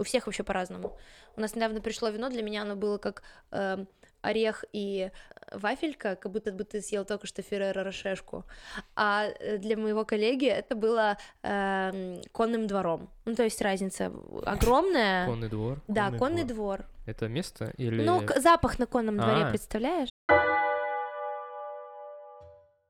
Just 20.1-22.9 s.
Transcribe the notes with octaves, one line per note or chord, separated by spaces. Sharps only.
B4 D5 G#5 B5 F#6 B6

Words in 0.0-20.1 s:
У всех вообще по-разному. У нас недавно пришло вино, для меня оно было как э, орех и вафелька, как будто бы ты съел только что Феррero Рошешку. А э, для моего коллеги это было э, конным двором. Ну, то есть разница огромная. Конный двор? Да, конный, конный двор. двор. Это место или... Ну, запах на конном дворе, а, представляешь?